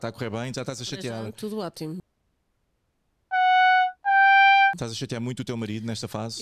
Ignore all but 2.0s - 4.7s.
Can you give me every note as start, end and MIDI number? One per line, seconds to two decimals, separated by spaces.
3.34 3.86 78
4.07 4.70 79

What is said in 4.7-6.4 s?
Estás a chatear muito o teu marido nesta fase?